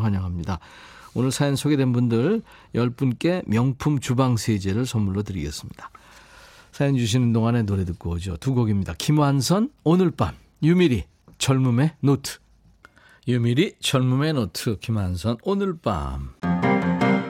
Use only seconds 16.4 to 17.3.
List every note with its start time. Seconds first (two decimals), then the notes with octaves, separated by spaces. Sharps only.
16.43 F2
16.62 C3 G3 A#3
16.82 F2
17.01 C3 G3 A#3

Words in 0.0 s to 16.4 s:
환영합니다. 오늘 사연 소개된 분들 10분께 명품 주방 세제를 선물로 드리겠습니다. 사연 주시는 동안에 노래 듣고 오죠. 두 곡입니다. 김완선 오늘 밤 유미리 젊음의 노트 유미리 젊음의 노트 김완선 오늘 밤